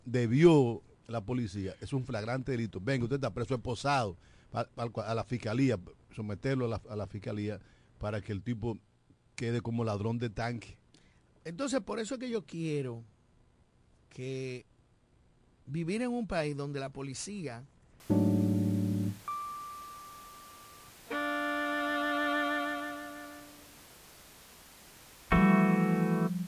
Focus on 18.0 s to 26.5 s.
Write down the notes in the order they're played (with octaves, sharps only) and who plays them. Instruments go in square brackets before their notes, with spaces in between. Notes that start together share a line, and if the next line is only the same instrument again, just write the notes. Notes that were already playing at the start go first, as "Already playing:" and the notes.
[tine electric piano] G#2 F#3 A3 D4
D6
[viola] D4 F5
[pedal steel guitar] E3 A3 F#4 [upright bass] F3 G3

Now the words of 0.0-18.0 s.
debió la policía, es un flagrante delito. Venga, usted está preso esposado a, la fiscalía, someterlo a la, a la fiscalía para que el tipo quede como ladrón de tanque. Entonces, por eso es que yo quiero que vivir en un país donde la policía,